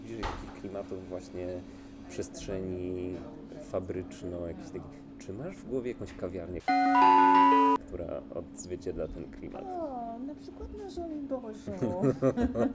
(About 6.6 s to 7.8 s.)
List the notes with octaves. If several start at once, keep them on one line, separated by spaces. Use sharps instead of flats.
C#4 F#5
C#4
B5
F#4 A5
C#4
C#4 B5
A4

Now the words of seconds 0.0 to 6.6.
bliżej takich klimatów właśnie przestrzeni fabryczno, jakiś taki. Czy masz w głowie jakąś kawiarnię,